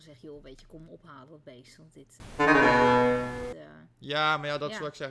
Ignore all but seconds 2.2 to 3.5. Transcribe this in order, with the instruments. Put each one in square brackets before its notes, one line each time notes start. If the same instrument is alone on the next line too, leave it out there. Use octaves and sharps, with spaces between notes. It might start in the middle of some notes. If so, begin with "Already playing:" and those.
[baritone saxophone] D3
D#3
C#3
B2